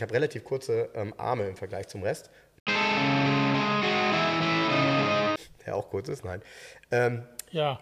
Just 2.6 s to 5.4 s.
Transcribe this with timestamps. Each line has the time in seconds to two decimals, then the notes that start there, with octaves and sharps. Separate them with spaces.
2.68 G#3 C5
2.75 A4
2.97 C#3
3.25 G#3
3.54 G#3
3.83 G#3 F#4
4.12 E3 E4
4.41 A2 E4
4.70 C#3 D#4
4.99 G#3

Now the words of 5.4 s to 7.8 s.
der auch kurz ist, nein. Ähm, ja.